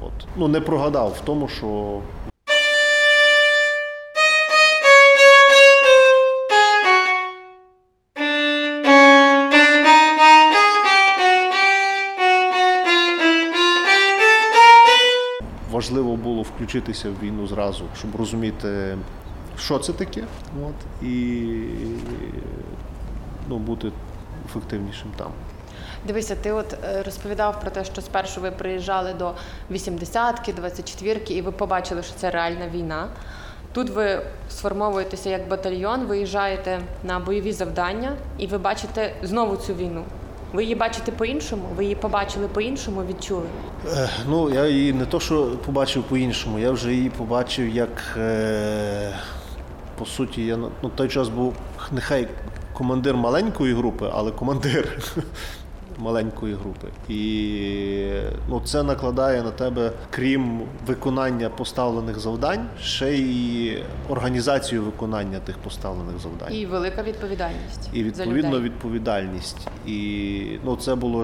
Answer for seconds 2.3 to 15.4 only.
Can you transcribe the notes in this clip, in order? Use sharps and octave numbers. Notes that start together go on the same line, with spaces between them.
D5
D#5
D#5
C#5
C#5
C#5
C5
G#4
F#4
D4
C#4
D4
D#4
D#4
G#4
G4
F#4
G4
F#4
F#4
F4
E4
F4
G4
A4
A#4
B4